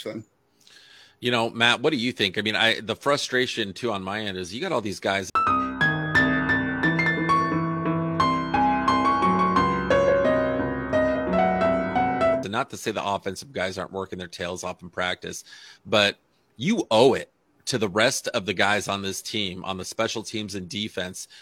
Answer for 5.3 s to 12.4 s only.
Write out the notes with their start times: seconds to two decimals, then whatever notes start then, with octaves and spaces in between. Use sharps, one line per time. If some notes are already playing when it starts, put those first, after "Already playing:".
5.35 E6
5.47 C2 D#6
5.81 D#3 G#6
6.15 C2 A6
6.49 C2 A6
6.83 E3 A6
6.99 C7
7.06 A6
7.17 E3
7.29 C#6
7.52 E3
7.85 E3
8.20 C2 C6
8.54 C2 G#5
8.88 C2 C6
9.05 C#6
9.22 F#3 C#6
9.39 C#6
9.56 C#2 C6
9.90 C#2 C#5
10.08 C#5
10.24 C3 D#5
10.59 C#2
10.93 C2 D#5
11.16 D#5
11.27 F#3
11.33 E5
11.38 F#5
11.61 C2 E5
11.95 C3 F#5
12.21 E5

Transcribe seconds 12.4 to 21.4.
and not to say the offensive guys aren't working their tails off in practice, but you owe it to the rest of the guys on this team, on the special teams and defense.